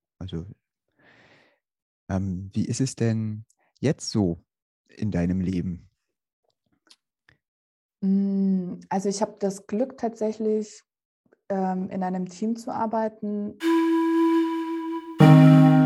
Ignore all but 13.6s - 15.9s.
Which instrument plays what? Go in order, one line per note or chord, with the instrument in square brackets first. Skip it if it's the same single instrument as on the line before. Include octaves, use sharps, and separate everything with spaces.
[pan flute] E4
[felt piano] D#3 [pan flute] C4